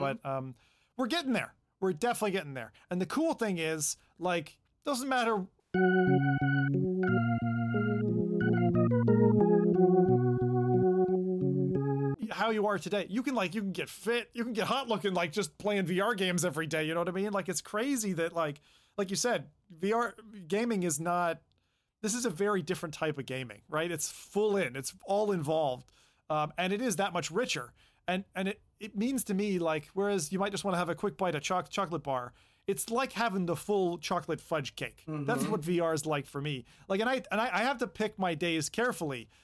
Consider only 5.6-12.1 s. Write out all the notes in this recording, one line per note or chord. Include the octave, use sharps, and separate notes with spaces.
F#3 F#5
C#3
C#3
F#3
F#5
A#2 F5
A#2
G#3
F3
A#2 F#5
F#5
F5
A#2 D#5
B4
G#3 A#4
F3 G#4
F#3 F#4
B2
B2
F#3
F#3
C#3
C#3 G#4